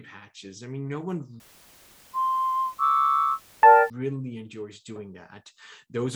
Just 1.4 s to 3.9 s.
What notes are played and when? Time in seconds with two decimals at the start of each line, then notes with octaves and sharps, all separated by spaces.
2.14 C6
2.80 C#6 D6 E6
3.63 A#4 D5 G5 A5